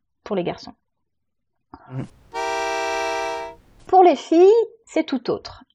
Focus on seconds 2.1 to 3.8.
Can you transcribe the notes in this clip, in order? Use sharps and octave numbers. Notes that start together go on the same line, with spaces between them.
E4 G4 A#4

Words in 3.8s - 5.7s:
Pour les filles, c'est tout autre.